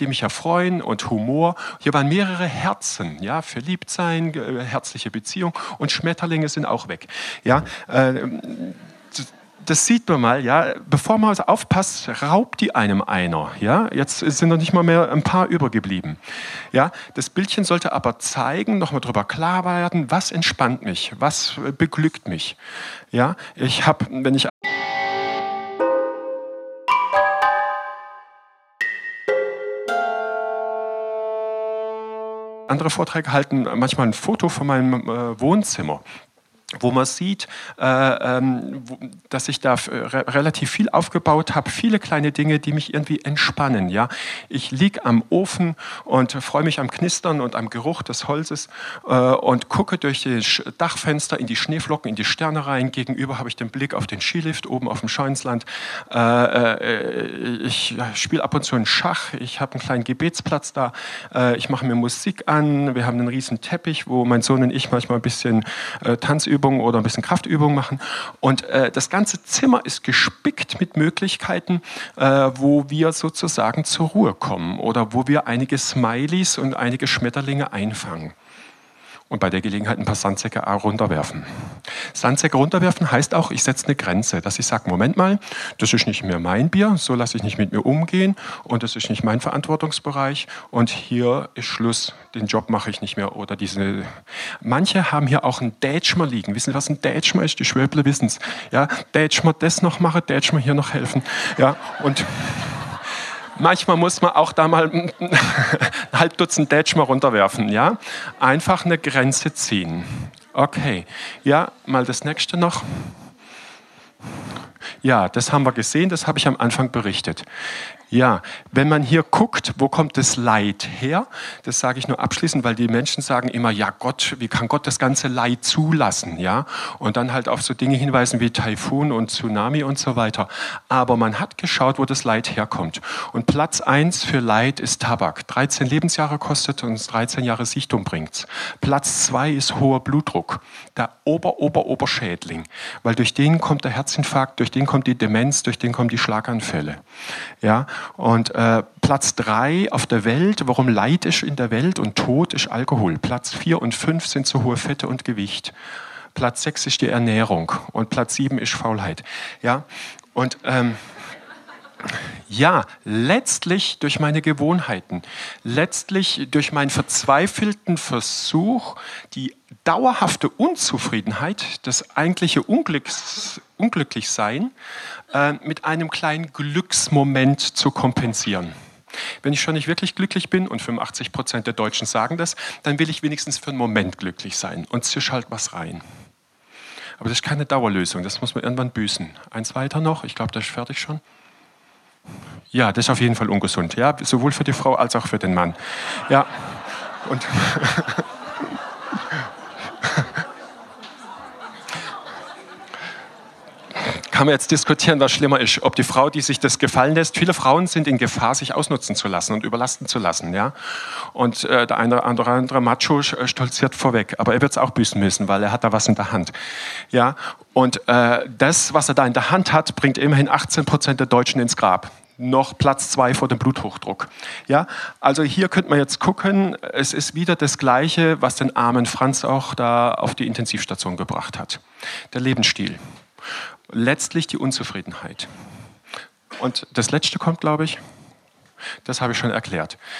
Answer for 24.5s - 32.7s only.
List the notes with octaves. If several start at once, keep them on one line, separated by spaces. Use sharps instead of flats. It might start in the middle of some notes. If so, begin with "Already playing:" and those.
A3 C#4 G4 B6
D4 E4 A4 C5 A#5 C6
B5 C6 D6 D7
D5 G5 D#6 G#6
G#5 C6 D#6 G6 A6
A#6 B6
G#4 C5 B6
A3 F5 G5